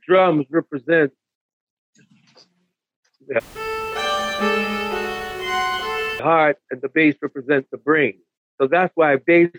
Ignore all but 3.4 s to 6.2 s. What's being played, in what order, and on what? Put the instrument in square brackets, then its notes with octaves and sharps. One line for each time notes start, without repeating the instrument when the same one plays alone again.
[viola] A4
D5 G5
G#3 A4
F#4
F#5 C6
A4